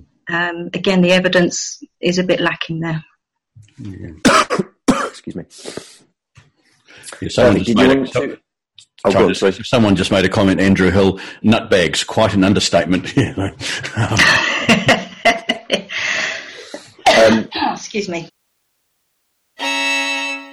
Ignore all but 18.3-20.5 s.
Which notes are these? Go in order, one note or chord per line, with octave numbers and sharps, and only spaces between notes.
C#4 E5 A#5 E6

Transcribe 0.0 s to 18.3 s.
um, again, the evidence is a bit lacking there. Yeah. Excuse me. Yeah, someone, just made a, oh, to, someone just made a comment, Andrew Hill, nutbags, quite an understatement. um, Excuse me.